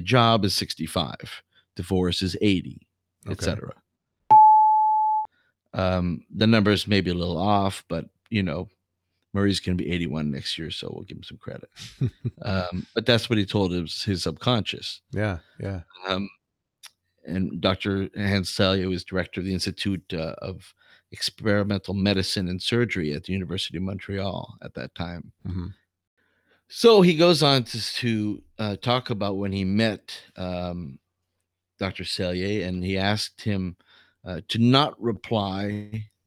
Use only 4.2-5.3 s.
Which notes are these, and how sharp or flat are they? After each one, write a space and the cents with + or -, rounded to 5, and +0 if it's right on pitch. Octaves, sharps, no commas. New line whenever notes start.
A5 -35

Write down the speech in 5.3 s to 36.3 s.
Um, the numbers may be a little off, but you know, Murray's going to be 81 next year, so we'll give him some credit. um, but that's what he told his, his subconscious. Yeah. Yeah. Um, and Dr. Hans Selye was director of the Institute uh, of Experimental Medicine and Surgery at the University of Montreal at that time. Mhm. So he goes on to, to uh, talk about when he met um, Dr. Selye, and he asked him uh, to not reply